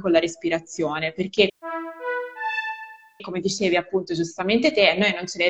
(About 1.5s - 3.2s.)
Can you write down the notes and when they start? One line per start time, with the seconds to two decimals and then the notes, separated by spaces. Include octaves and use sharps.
1.62 E4
1.99 B4
2.35 A5